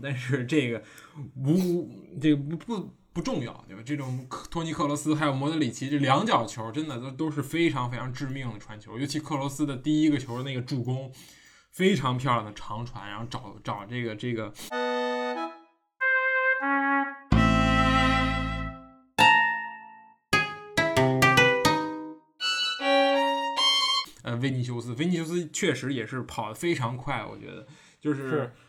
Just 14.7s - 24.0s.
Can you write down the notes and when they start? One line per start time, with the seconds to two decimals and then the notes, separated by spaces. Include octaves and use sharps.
14.71 B3 D#5 F#5 A5
15.36 E4 G#5
16.01 C5
16.61 C#4
17.32 A1 C4 E5
19.18 A5 A#5
20.33 G#4
20.77 E4
20.97 C3
21.22 G4
21.37 B4
21.65 D#4
22.41 E6 F#6
22.80 C#4 G5
23.16 A#5
23.57 C6 C#6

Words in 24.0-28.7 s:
呃维尼修斯，维尼修斯确实也是跑得非常快，我觉得就是